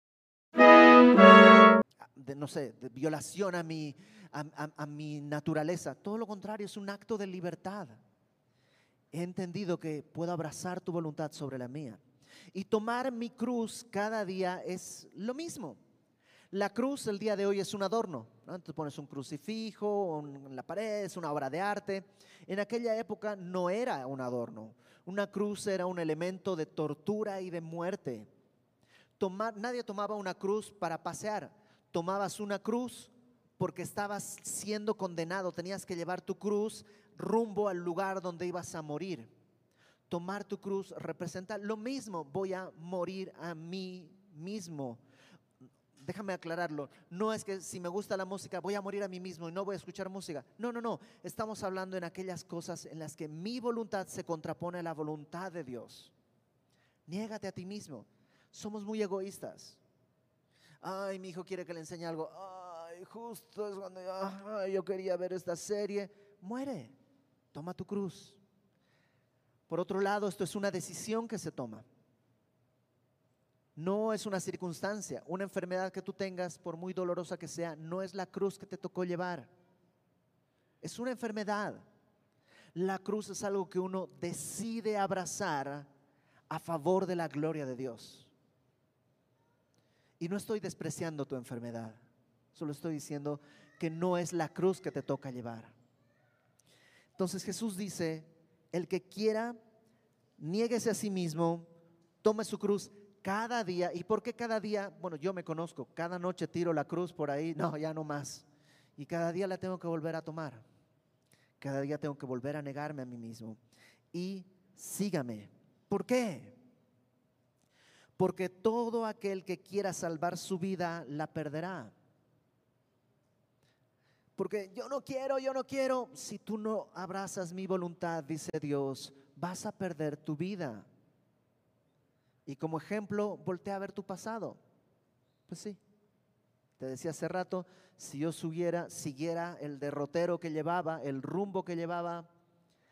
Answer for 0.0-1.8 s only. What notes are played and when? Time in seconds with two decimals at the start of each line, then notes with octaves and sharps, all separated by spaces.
0.58 B3 E4 G#4 D#5
1.17 G3 A3 A#4 C#5 E5 C#6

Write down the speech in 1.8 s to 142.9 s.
no sé, de violación a mi, a, mi naturaleza. Todo lo contrario, es un acto de libertad. He entendido que puedo abrazar tu voluntad sobre la mía. Y tomar mi cruz cada día es lo mismo. La cruz el día de hoy es un adorno. ¿no? Pones un crucifijo en la pared, es una obra de arte. En aquella época no era un adorno. Una cruz era un elemento de tortura y de muerte nadie tomaba una cruz para pasear, tomabas una cruz porque estabas siendo condenado, tenías que llevar tu cruz rumbo al lugar donde ibas a morir. Tomar tu cruz representa lo mismo, voy a morir a mí mismo. Déjame aclararlo, no es que si me gusta la música voy a morir a mí mismo y no voy a escuchar música. No, no, no, estamos hablando en aquellas cosas en las que mi voluntad se contrapone a la voluntad de Dios. Niégate a ti mismo somos muy egoístas. Ay, mi hijo quiere que le enseñe algo. Ay, justo es cuando yo, quería ver esta serie. Muere, toma tu cruz. Por otro lado, esto es una decisión que se toma. No es una circunstancia. Una enfermedad que tú tengas, por muy dolorosa que sea, no es la cruz que te tocó llevar. Es una enfermedad. La cruz es algo que uno decide abrazar a favor de la gloria de Dios. Y no estoy despreciando tu enfermedad, solo estoy diciendo que no es la cruz que te toca llevar. Entonces Jesús dice, el que quiera, niéguese a sí mismo, tome su cruz cada día. ¿Y por qué cada día? Bueno, yo me conozco, cada noche tiro la cruz por ahí, no, ya no más. Y cada día la tengo que volver a tomar. Cada día tengo que volver a negarme a mí mismo. Y sígame. ¿Por qué? Porque todo aquel que quiera salvar su vida la perderá. Porque yo no quiero, yo no quiero. Si tú no abrazas mi voluntad, dice Dios, vas a perder tu vida. Y como ejemplo, voltea a ver tu pasado. Pues sí. Te decía hace rato, si yo subiera, siguiera el derrotero que llevaba, el rumbo que llevaba,